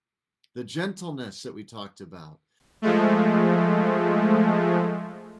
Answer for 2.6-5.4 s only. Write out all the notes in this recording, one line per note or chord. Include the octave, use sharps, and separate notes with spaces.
F3 G#3 A3